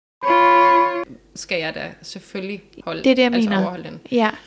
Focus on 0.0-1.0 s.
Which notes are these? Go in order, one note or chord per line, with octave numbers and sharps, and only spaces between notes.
F4 C#5 B5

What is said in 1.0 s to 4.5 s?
skal jeg da selvfølgelig holde, det er det, jeg altså mener. overholde den. Ja.